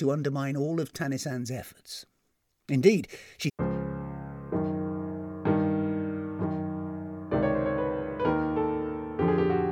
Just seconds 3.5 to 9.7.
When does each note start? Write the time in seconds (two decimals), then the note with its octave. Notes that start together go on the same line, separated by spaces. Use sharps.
3.59 C#2 C#3 F3 C5
4.52 F#2 D#3
5.45 G2 D#3
6.39 F#2 D#3
7.31 C#2 C3 D#3 D5
7.43 C#5
7.54 C5
7.66 C#5
7.78 B4
8.20 B4
8.24 D#2 D#3 A#4
8.56 A4
9.19 F2 D3 F3 G4
9.28 G#4
9.38 G4
9.50 F#4